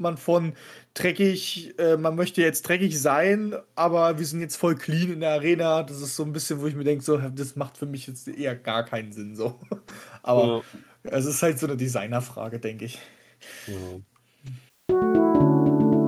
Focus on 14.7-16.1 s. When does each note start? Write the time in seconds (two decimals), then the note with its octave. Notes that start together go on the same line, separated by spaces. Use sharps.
14.89 F#4
15.02 A3
15.15 E4
15.35 D4
15.40 D3 C#4
15.66 D4
15.80 A3
15.92 E4